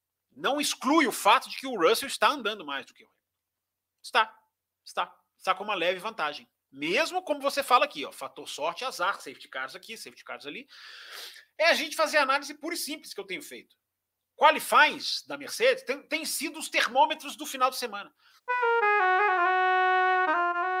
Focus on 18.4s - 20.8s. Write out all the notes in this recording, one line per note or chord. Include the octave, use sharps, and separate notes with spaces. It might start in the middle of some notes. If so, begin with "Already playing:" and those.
B4
A#4
G#4
F#4
G#4
F#4
F4
F#4
D#4
F4
F4
F#4